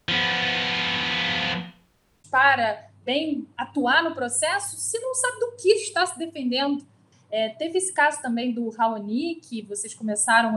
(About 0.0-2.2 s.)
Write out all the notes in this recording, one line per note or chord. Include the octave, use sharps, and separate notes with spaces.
F3 B3